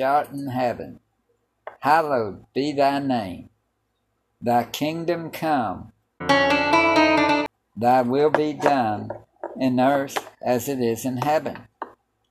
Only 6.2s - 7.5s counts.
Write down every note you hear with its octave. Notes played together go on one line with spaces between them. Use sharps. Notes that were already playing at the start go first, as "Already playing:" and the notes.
Already playing: F2 D3
C#4
D4
E4
D#4
D4
D4